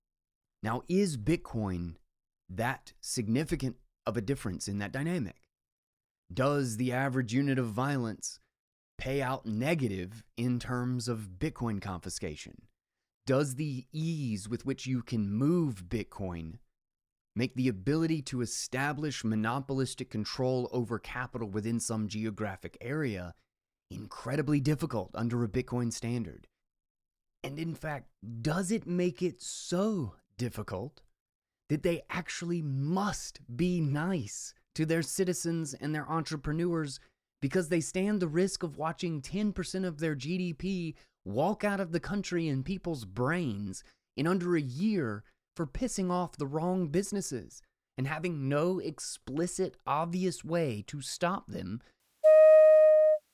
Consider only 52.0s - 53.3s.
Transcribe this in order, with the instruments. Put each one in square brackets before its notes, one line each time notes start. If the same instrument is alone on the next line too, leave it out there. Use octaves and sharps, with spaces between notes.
[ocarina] D#5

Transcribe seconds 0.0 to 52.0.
Now, is Bitcoin that significant of a difference in that dynamic? Does the average unit of violence pay out negative in terms of Bitcoin confiscation? Does the ease with which you can move Bitcoin make the ability to establish monopolistic control over capital within some geographic area incredibly difficult under a Bitcoin standard. And in fact, does it make it so difficult that they actually must be nice to their citizens and their entrepreneurs because they stand the risk of watching 10% of their GDP walk out of the country in people's brains in under a year for pissing off the wrong businesses and having no explicit, obvious way to stop them